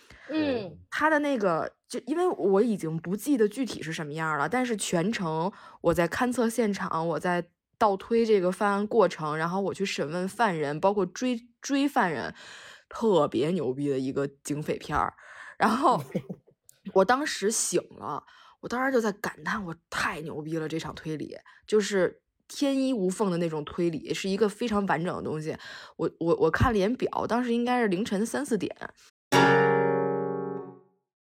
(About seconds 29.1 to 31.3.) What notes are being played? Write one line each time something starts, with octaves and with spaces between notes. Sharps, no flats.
C#3 F#3 G3 A#4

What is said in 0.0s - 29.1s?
嗯，他的那个就因为我已经不记得具体是什么样了，但是全程我在勘测现场，我在倒推这个犯案过程，然后我去审问犯人，包括追追犯人，特别牛逼的一个警匪片儿。然后我当时醒了，我当时就在感叹，我太牛逼了，这场推理就是。天衣无缝的那种推理是一个非常完整的东西。我我我看了眼表，当时应该是凌晨三四点，